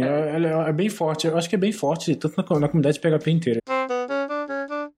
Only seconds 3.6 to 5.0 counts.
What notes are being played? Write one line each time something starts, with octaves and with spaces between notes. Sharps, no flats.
C4
B3
C#4
D4
C#4
D4